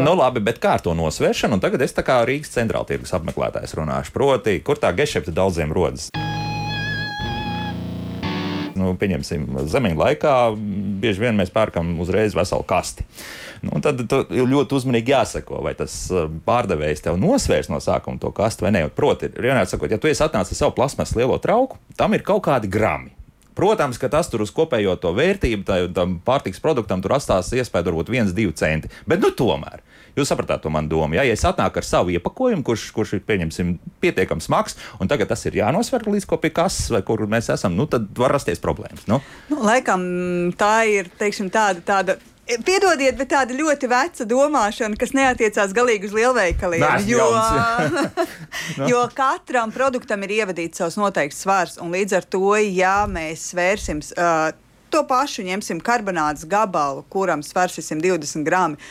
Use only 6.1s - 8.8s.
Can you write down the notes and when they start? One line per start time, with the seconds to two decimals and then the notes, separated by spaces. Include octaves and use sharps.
6.15 A1 D#3 G#5
7.19 F#1 C2 A#2
7.45 F2 A#2
8.23 G2 E3 F#3 D4 F#4